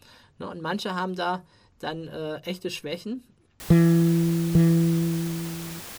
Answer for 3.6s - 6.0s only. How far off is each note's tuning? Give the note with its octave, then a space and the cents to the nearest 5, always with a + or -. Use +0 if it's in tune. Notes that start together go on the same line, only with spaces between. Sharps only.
E3 +25
E3 +20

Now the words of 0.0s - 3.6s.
Ne, und manche haben da dann äh, echte Schwächen